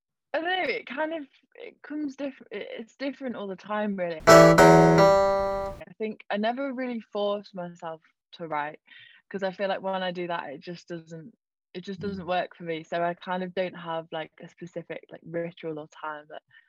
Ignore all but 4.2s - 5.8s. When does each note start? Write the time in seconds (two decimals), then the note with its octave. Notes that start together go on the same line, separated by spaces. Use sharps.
4.27 E3 A3 G4 C#5 D5
4.58 E2 F#3 G5
4.98 G3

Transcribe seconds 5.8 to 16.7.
I think I never really force myself to write because I feel like when I do that it just doesn't it just Mm. doesn't work for me. So I kind of don't have like a specific like ritual or time that